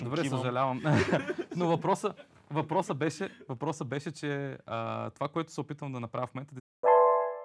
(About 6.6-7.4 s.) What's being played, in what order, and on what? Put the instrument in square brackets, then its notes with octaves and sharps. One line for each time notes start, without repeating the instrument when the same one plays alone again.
[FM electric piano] B4 D5 E5 G#5 A5 C6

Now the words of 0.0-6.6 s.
Добре, кимам. съжалявам. Но въпроса, въпроса, беше, въпроса беше, че а, това, което се опитвам да направя в момента, да